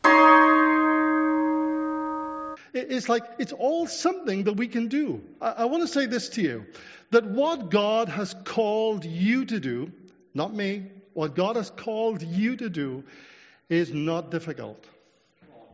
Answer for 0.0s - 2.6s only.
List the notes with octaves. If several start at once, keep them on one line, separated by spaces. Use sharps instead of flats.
D#4 C#5 C6